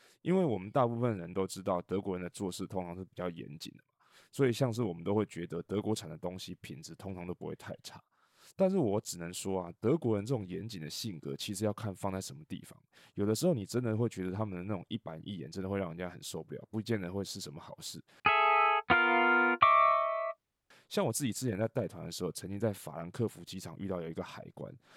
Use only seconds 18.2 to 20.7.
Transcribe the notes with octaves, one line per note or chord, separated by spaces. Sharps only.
G#4 A4 E5
B3 F4 A#4 F5
D#5 E5 C#6 D6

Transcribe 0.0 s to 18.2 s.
因为我们大部分人都知道，德国人的做事通常是比较严谨的嘛，所以像是我们都会觉得德国产的东西品质通常都不会太差。但是我只能说啊，德国人这种严谨的性格，其实要看放在什么地方。有的时候你真的会觉得他们的那种一板一眼，真的会让人家很受不了，不见得会是什么好事。